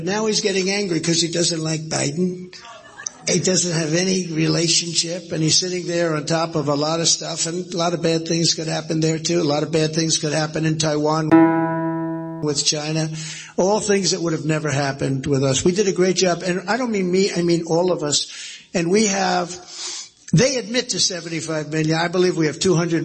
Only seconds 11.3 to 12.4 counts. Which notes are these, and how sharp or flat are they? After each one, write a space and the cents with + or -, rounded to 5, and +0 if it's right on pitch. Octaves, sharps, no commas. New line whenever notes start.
E3 -15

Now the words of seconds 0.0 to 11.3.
now he's getting angry because he doesn't like Biden. He doesn't have any relationship and he's sitting there on top of a lot of stuff and a lot of bad things could happen there too. A lot of bad things could happen in Taiwan